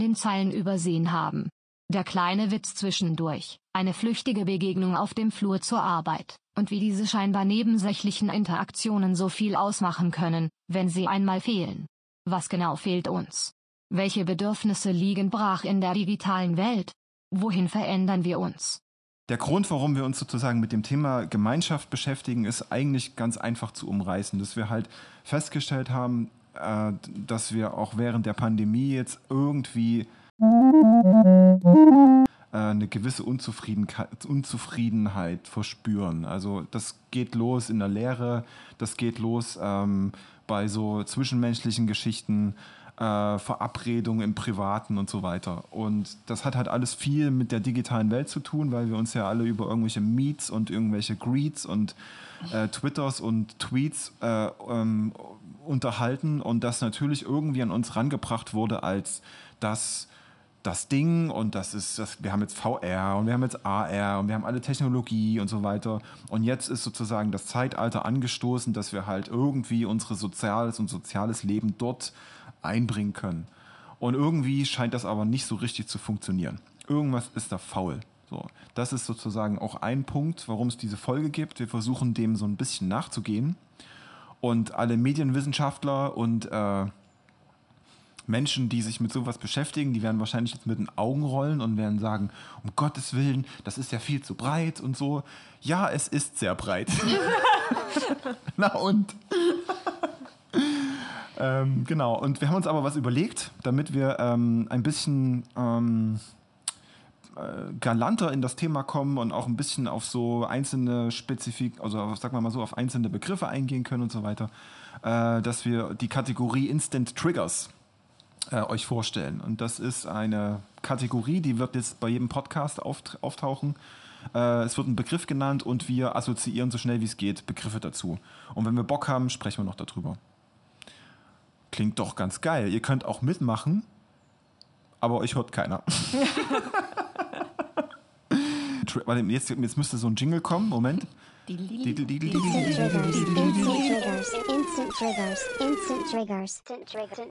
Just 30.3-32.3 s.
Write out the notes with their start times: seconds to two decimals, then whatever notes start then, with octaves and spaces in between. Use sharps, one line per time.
30.42 A3
30.51 A#3
30.62 C4
30.73 D#4
30.83 A3
30.93 A#3
31.04 F#3
31.13 A3
31.24 F#3
31.65 F3
31.75 D#4
31.86 D#4
31.91 C4
31.96 C#4
32.06 C4